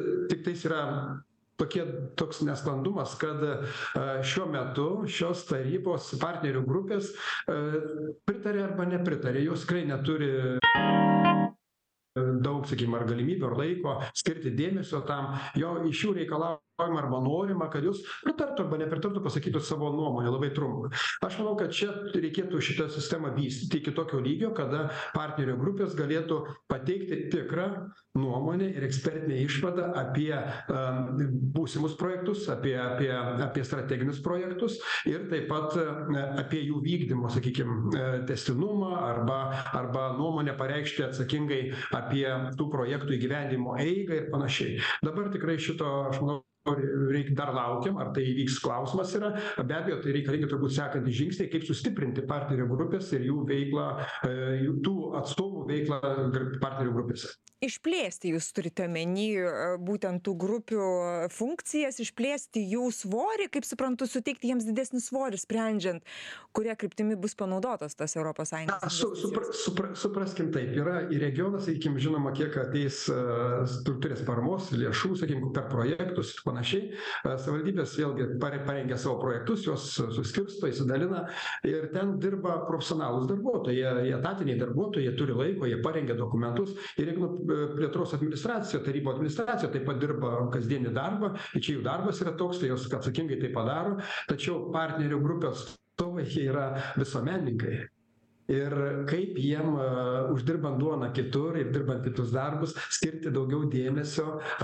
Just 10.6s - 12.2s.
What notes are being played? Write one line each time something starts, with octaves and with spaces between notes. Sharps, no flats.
A#4
D#3 G3 A#3 C#4 G#4
F4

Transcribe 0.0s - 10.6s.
tiktais yra tokie toks nesklandumas kad šiuo metu šios tarybos partnerių grupės pritaria arba nepritaria jos tikrai neturi